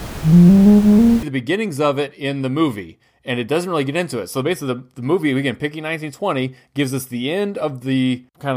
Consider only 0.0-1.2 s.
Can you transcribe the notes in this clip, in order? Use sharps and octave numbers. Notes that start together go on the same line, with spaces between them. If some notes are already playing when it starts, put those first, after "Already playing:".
D#3
F3
G3
G#3
G#3
A#3